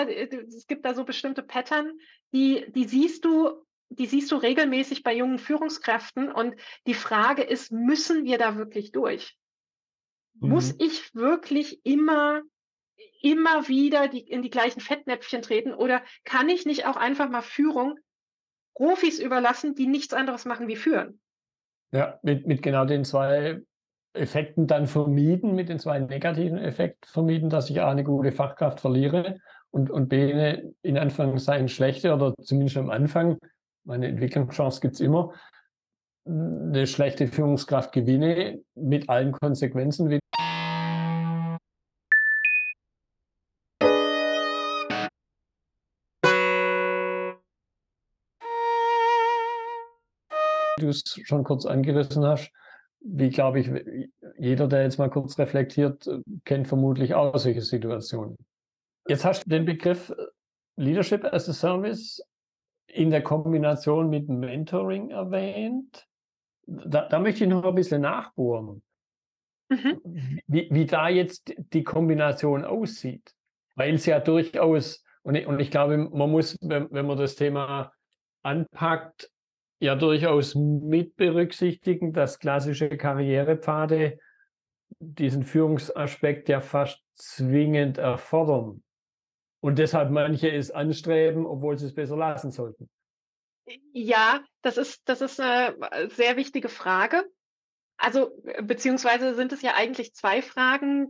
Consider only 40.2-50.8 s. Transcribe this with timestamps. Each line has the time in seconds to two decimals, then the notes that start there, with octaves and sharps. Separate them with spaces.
40.35 E3 A#5
42.12 A6
42.45 D#7
43.81 D4 G#4 B4 D#5
44.91 D#4 F#5
46.23 F#3 B4
48.47 A#4
50.33 D#5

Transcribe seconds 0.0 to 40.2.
es gibt da so bestimmte Pattern, die, die siehst du, die siehst du regelmäßig bei jungen Führungskräften. Und die Frage ist, müssen wir da wirklich durch? Mhm. Muss ich wirklich immer immer wieder die, in die gleichen Fettnäpfchen treten? Oder kann ich nicht auch einfach mal Führung Profis überlassen, die nichts anderes machen wie führen? Ja, mit, mit genau den zwei Effekten dann vermieden, mit den zwei negativen Effekten vermieden, dass ich A, eine gute Fachkraft verliere und, und B, eine in Anführungszeichen schlechte oder zumindest am Anfang, meine Entwicklungschance gibt's immer, eine schlechte Führungskraft gewinne, mit allen Konsequenzen, wie